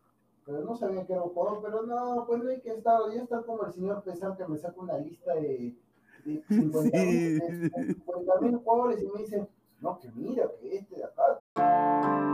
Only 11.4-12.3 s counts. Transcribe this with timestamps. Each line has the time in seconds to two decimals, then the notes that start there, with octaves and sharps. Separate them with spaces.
11.56 D3 F3 A3
12.03 D3 G3 C4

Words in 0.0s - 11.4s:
Pero no sabía que era un jugador, pero no, pues no hay que estar, ya está como el señor Pesar que me saca una lista de 50 mil jugadores y me dice, no, que mira, que este de acá,